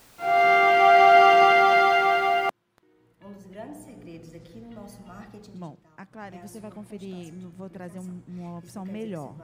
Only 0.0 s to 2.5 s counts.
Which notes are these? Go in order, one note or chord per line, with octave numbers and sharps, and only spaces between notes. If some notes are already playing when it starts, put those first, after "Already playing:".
G4 F5